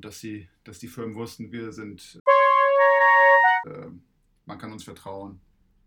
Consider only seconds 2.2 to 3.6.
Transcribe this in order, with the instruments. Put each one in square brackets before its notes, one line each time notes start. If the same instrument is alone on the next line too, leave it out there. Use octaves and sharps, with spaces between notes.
[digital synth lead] C#5 [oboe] C6
[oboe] A#5
A#5
[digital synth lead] F#5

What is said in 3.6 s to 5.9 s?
äh, man kann uns vertrauen.